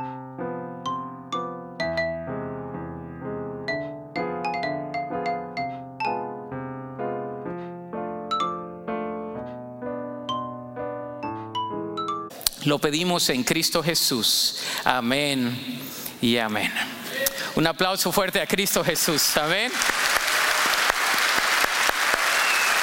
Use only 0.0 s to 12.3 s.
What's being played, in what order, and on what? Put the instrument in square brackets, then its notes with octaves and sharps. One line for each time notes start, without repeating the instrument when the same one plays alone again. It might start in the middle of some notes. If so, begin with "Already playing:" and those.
Already playing: [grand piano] C3 [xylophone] A5
[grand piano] F3 B3
[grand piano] C3 [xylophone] C6
[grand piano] F3 B3 [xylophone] D6
[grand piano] E2 [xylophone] E5
[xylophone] E5
[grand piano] C3 G#3
E2
C3 G#3
[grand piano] D3 [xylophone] E5
[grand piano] F3 B3 F4 G#4 [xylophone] F5
[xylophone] G#5
F5
[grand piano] D3 [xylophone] E5
[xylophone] F5
[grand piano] F3 B3 F4 G#4
[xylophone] F5
[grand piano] C3 [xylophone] F5
[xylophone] A5
[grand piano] G#3 B3 F4 [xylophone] G#5
[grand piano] C3
G#3 B3 F4
F3
A3 D4 F4
[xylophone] E6
[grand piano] F3 [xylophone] D6
[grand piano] A3 D4 F4
B2
B3 D4
[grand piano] B2 [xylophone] C6
[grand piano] B3 D4
[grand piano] A2 [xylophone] A5
[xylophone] B5
[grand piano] E3 G#3
[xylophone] E6
D6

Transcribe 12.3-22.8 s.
Lo pedimos en Cristo Jesús. Amén y amén. Un aplauso fuerte a Cristo Jesús. Amén.